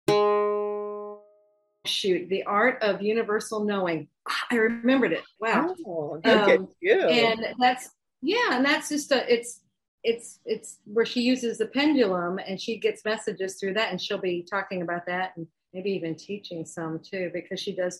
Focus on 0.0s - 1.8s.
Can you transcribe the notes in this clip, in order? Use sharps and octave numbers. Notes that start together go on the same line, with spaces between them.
G#3